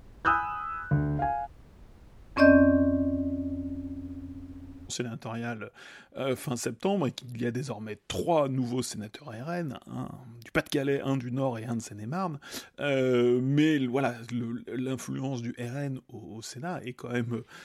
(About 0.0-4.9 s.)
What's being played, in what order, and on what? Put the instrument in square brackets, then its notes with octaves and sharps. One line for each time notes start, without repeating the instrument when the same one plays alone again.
[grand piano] G#5 B5 D#6 E6 F#6 G6
D2
F5 G#5
[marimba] F2 C4 C#4 D5 D#5 G6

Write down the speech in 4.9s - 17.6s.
sénatoriale euh, fin septembre et qu'il y a désormais trois nouveaux sénateurs RN, un du Pas-de-Calais, un du Nord et un de Seine-et-Marne. Euh, mais voilà, l'influence du RN au, Sénat est quand même